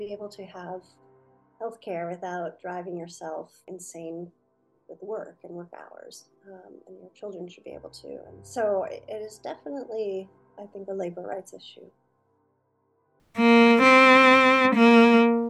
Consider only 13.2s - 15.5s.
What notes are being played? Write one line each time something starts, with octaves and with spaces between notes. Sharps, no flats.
A#3
C4
A#3